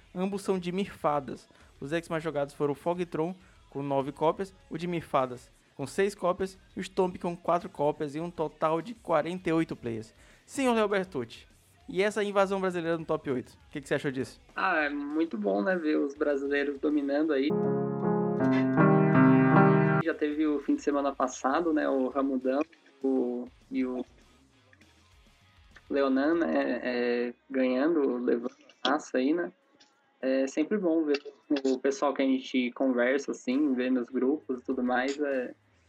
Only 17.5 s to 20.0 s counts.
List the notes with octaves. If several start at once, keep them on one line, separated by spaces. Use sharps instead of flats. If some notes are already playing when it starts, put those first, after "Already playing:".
Already playing: C#3 F3 G#3
C#3
F3 G#3
C3
D#3 G3
C3
D#3 G3